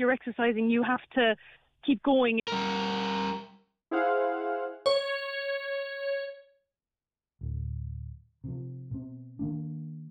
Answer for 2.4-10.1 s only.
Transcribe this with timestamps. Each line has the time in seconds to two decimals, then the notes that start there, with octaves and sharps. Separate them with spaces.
2.48 G3 A#4
3.91 E4 G#4 C5 F5 F#5
4.86 C#5
7.41 D1
8.44 C3 F3
8.91 B2 C4
9.39 D#3 A#3 D4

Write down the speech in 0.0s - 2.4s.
you're exercising you have to keep going